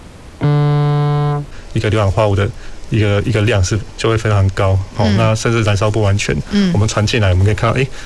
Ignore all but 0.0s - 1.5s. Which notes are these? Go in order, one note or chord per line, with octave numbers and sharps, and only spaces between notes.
D3